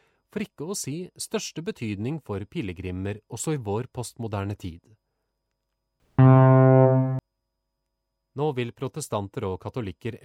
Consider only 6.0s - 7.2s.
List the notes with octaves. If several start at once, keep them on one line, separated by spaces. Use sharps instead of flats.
C3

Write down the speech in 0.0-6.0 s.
for ikke å si største betydning for pilegrimer også i vår postmoderne tid.